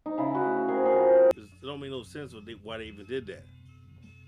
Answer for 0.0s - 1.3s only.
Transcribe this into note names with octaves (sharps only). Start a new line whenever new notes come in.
D#4
C#3 E4
E4 F#4
A3
C4 G#4 A#4
G#4 A#4
F3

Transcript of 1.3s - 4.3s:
it's, it don't make no sense what they, why they even did that.